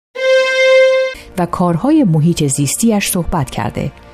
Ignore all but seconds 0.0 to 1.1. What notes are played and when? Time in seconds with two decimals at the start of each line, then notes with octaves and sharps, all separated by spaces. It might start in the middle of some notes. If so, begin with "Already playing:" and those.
0.19 C5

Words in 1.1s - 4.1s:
و کارهای محیط زیستیش صحبت کرده.